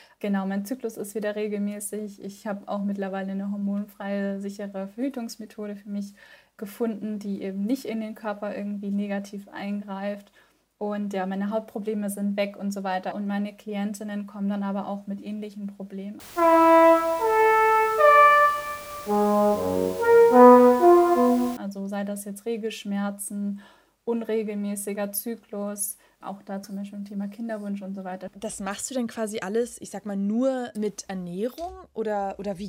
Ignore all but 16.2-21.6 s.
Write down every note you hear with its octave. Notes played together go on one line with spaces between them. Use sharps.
E4
A4
D5
G#3
F#2
A#4
B3
F4
B3